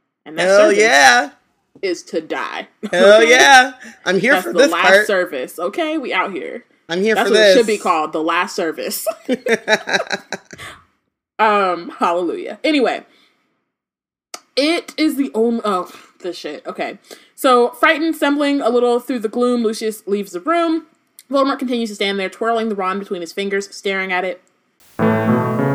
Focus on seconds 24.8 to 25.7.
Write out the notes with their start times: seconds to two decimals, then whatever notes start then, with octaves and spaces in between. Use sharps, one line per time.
24.99 A2 E3 A3
25.28 B2 A3
25.59 C#3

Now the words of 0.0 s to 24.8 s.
and that Hell yeah is to die. Hell yeah! I'm here That's for the this last part. service. Okay, we out here. I'm here That's for this. it should be called the last service. um, hallelujah. Anyway, it is the only. Oh, this shit. Okay. So, frightened, stumbling a little through the gloom, Lucius leaves the room. Voldemort continues to stand there, twirling the wand between his fingers, staring at it.